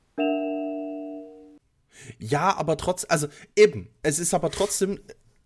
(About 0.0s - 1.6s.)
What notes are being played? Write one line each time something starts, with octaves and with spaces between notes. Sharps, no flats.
D4 A#4 E5 F#5 E7 F7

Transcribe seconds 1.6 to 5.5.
Ja, aber trotzdem, also eben, es ist aber trotzdem,